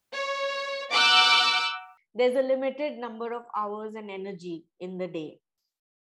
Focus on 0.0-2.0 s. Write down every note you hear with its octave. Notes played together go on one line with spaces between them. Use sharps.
C#5
F#5 A#5 D6 E6 F#6 G6